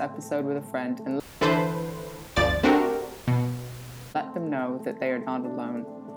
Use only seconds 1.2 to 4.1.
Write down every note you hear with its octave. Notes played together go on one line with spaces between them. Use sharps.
D3 E3 A4 B4 C5
G1 D2 F3 D5 A6
A3 C4 D4 F#4 G4 A#4
B2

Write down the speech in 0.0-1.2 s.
episode with a friend and